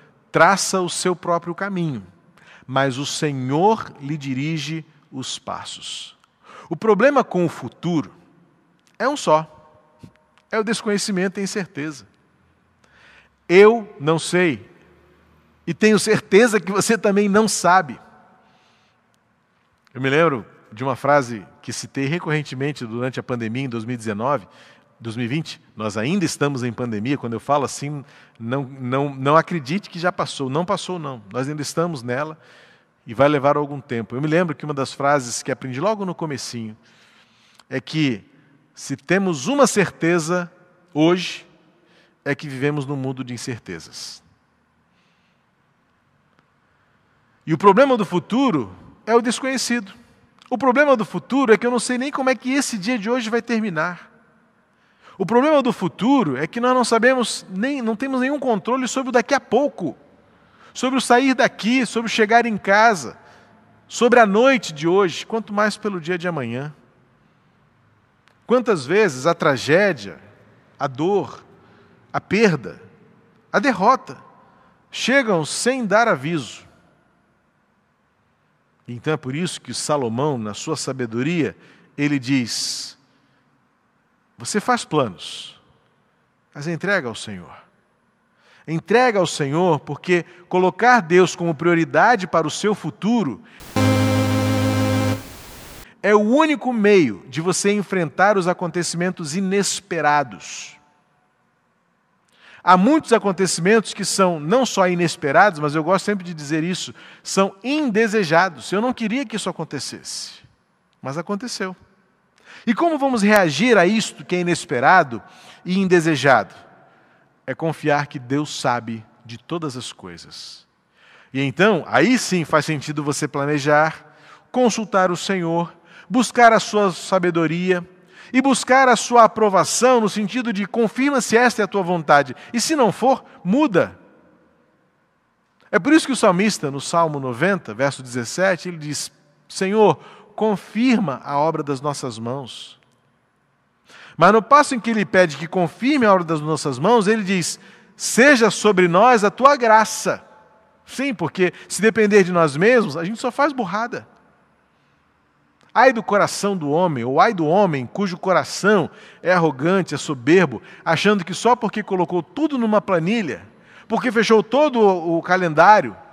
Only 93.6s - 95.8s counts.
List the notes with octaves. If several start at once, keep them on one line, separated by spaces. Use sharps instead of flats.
G#2 C4